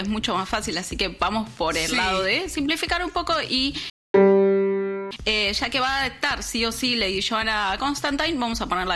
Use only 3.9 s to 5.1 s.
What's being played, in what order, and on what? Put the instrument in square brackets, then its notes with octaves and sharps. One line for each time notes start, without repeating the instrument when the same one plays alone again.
[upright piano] G3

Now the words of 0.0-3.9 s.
es mucho más fácil, así que vamos por el lado de simplificar un poco y